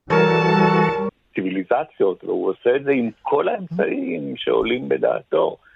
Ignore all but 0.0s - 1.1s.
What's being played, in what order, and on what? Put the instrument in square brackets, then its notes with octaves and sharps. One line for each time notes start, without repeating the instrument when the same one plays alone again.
[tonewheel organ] E3 F#4 A4 [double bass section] G3 [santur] A#4 C#5 [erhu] A5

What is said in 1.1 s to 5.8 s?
ציוויליזציות, והוא עושה את זה עם כל האמצעים שעולים בדעתו.